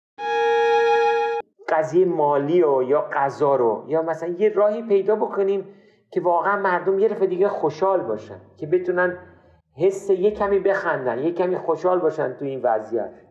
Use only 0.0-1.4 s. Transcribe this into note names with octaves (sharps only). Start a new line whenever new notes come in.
A#4 G#5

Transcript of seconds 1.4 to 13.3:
قضیه مالی و یا غذا رو یا مثلا یه راهی پیدا بکنیم که واقعا مردم یه دفعه دیگه خوشحال باشن که بتونن حس یه کمی بخندن یه کمی خوشحال باشن تو این وضعیت.